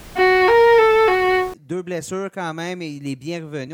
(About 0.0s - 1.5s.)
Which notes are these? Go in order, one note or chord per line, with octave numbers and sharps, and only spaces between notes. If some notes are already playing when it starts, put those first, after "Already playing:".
F#4
A#4
A4
F#4